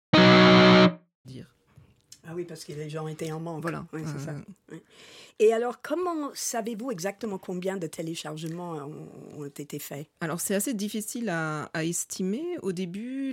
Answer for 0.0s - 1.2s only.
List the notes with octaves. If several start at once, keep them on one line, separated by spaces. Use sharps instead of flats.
F#3 D#4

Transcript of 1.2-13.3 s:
dire. Ah oui, parce que les gens étaient en manque. Voilà. Oui, c'est ça. Et alors, comment savez-vous exactement combien de téléchargements ont, été faits? Alors, c'est assez difficile à, estimer. Au début,